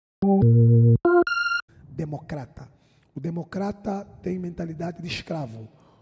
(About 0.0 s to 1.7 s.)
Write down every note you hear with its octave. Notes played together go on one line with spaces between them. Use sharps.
G3
A#2
F4
F6